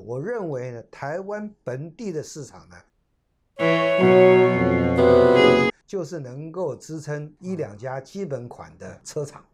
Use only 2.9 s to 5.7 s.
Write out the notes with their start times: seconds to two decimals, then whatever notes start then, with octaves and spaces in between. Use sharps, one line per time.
3.60 E3 C#5
3.99 B2 F#3
4.55 F2
4.97 C3 F#3 B3
5.36 F#1 G#4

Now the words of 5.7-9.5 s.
就是能够支撑一两家基本款的车厂。